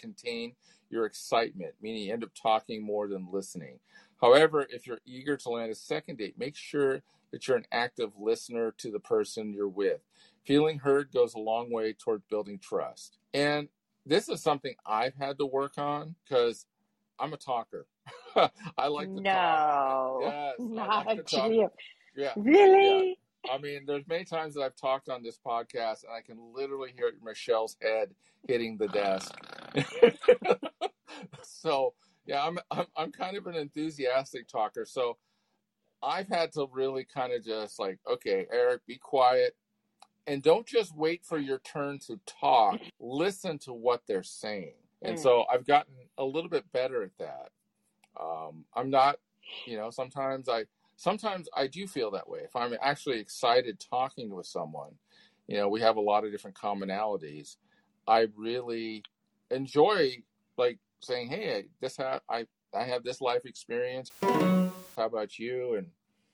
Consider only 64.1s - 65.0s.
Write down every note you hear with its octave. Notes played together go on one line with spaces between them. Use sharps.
G3
B3
D#3
F#3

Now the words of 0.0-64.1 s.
contain your excitement, meaning you end up talking more than listening. However, if you're eager to land a second date, make sure that you're an active listener to the person you're with. Feeling heard goes a long way toward building trust. And this is something I've had to work on because I'm a talker. I like to talk. No, Yes, I like not to talk. you. Yeah, yeah. Really? I mean, there's many times that I've talked on this podcast, and I can literally hear Michele's head hitting the desk. so, yeah, I'm, I'm I'm kind of an enthusiastic talker. So, I've had to really kind of just like, okay, Erik, be quiet, and don't just wait for your turn to talk. Listen to what they're saying. And Mm. so, I've gotten a little bit better at that. Um, I'm not, you know, sometimes I sometimes I do feel that way. If I'm actually excited talking with someone, you know, we have a lot of different commonalities. I really enjoy like saying, "Hey, this ha- I I have this life experience.